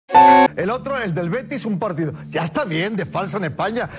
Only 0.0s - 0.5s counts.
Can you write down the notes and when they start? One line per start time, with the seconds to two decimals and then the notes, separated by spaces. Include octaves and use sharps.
0.15 C4 F#4 C#5 F#5 A5